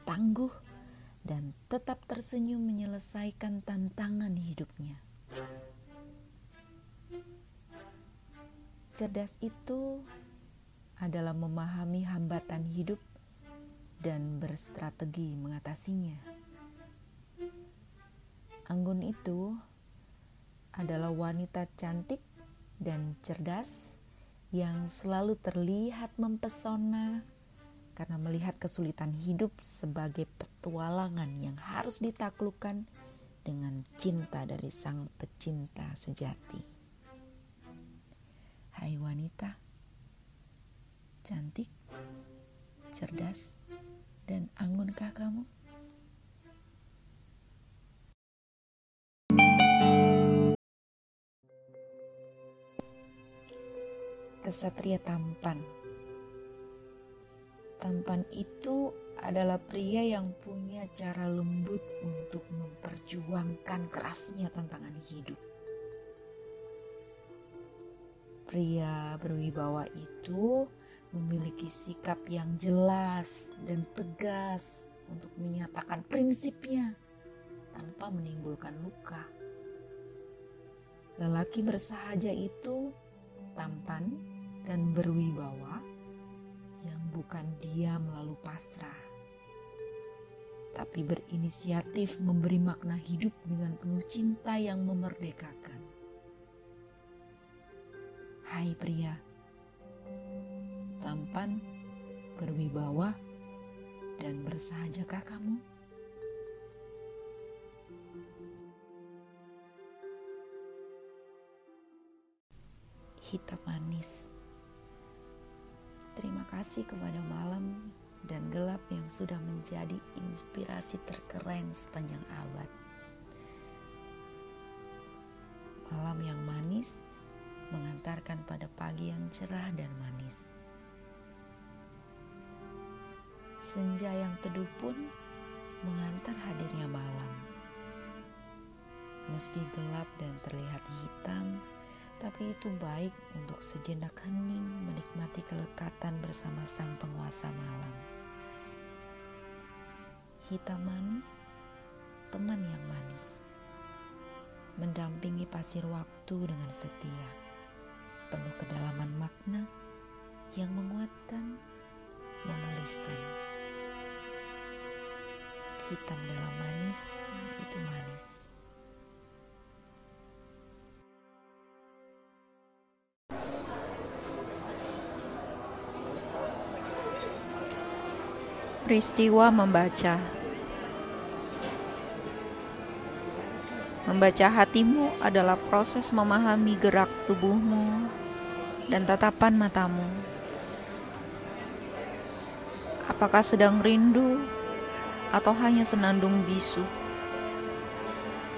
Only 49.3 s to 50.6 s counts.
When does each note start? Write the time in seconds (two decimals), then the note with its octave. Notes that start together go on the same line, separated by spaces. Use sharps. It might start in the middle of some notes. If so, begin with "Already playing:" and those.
Already playing: G2 D3 A3
49.39 G5
49.60 F#5
49.81 G2 D3 A3